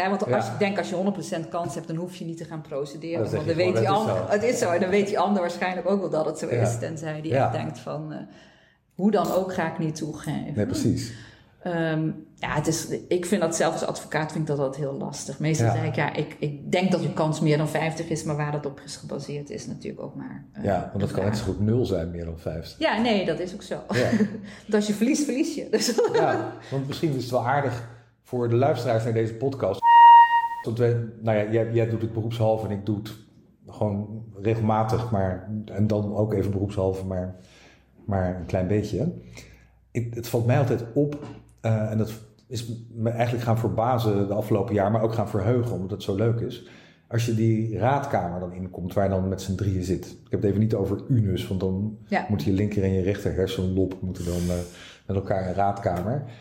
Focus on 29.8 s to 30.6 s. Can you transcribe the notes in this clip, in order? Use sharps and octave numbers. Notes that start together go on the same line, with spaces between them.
A#5